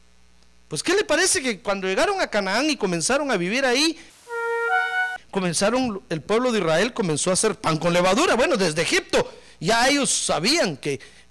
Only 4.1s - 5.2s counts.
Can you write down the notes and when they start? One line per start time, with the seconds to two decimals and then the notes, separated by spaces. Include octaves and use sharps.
4.29 A#4
4.68 F#5